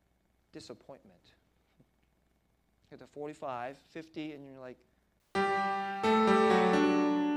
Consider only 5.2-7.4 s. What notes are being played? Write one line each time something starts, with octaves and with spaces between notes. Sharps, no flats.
G3 G4
A3 A4
G3 G4
F#3 F#4
D4